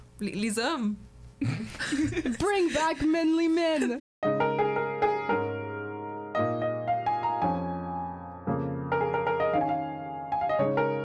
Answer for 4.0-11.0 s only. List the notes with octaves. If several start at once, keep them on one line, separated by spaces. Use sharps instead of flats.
C#3 G#3 D#4 D#5
A#4
G#4
A#4
G#4
G#2 G#3 C#4 A#4
A#2 A#3 D#4 D#5
D#5
F5
G#5
A#5
F2 F3 C#4 G#5
F2 C#3 A#3
A#4
G#4
A#4
A#4
D#5
D#3 C#4 F5 G#5
F5
G#5
F5
D#5
C#3 G#3 D#4 C#5
A#4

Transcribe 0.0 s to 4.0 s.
Les, les hommes? Bring back manly men!